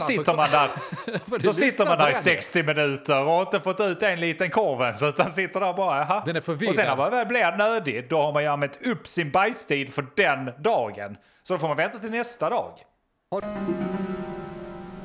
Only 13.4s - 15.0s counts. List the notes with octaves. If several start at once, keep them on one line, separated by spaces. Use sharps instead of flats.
G#3
G3
F3
F#3
G3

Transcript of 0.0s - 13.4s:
sitter man där. så sitter man där i 60 minuter och har inte fått ut en liten korven. Så utan sitter där bara, jaha. Den är förvirrad. Och sen när man väl blir nödig, då har man ju använt upp sin bajstid för den dagen. Så då får man vänta till nästa dag. Har